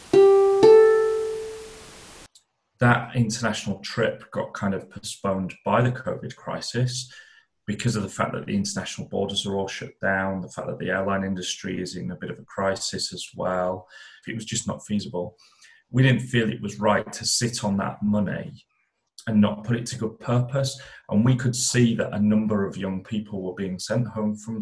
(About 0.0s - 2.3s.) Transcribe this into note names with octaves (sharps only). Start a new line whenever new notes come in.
G4
A4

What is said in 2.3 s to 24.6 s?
That international trip got kind of postponed by the COVID crisis because of the fact that the international borders are all shut down, the fact that the airline industry is in a bit of a crisis as well, it was just not feasible. We didn't feel it was right to sit on that money and not put it to good purpose. And we could see that a number of young people were being sent home from